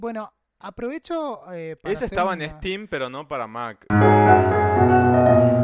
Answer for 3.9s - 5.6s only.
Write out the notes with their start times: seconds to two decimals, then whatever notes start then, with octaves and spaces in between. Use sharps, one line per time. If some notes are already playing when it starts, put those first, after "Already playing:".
Already playing: G#2
4.01 F#3 G#4
4.26 F#2 F#4
4.51 F#2 G#4
4.76 B2 F#4
4.89 F#4
5.01 B2 F#4
5.14 D#5
5.26 A#2 D#5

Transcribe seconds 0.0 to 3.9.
Bueno, aprovecho eh, para Ese estaba en Steam, pero no para Mac.